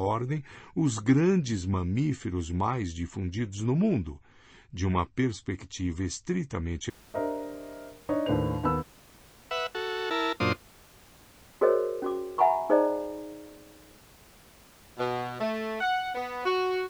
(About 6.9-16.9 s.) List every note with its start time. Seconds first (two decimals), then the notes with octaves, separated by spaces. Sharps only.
7.14 D4 G4 A#4 C5 D#5 E5
8.09 D4 D#4 C#5 D#5
8.26 D#2 A2 D4 B4 C5 F7
8.63 D#2 B3 B5 E6
9.51 B4 E5 F#5
9.75 F#4 A4
10.11 E4 A#4 A5
10.40 F#2 A#2 D4 F4 C5 D#6
11.61 F#4 G#4 A#4 C5 C#5 D#5
12.02 C#4 F#4 D6
12.38 E5 F#5 G#5 A#5 B5 C#6
12.70 D#4 G#4 C5 D5 D#5 A#5
14.98 B2
15.40 A3
15.81 F#5
16.14 B3
16.45 F#4